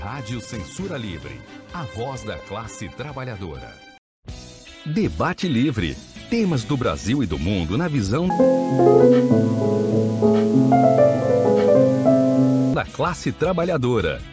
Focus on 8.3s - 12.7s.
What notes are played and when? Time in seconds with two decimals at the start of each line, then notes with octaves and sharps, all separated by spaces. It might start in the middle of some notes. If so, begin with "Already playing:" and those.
Already playing: F3 A3 G#5
8.39 C4 C5
8.70 C3
8.79 F4
8.86 G#4
8.93 A4
9.00 B3 B4
9.31 A2
9.61 G#3
9.92 A2
10.22 A3 G#4
10.53 C3
10.72 F5
10.83 C4 E5
10.98 D5
11.15 C4
11.22 C5
11.29 B4
11.45 G#3 B4
11.59 B4
11.68 D5
11.75 C3 C5
12.06 C3 E5
12.37 C3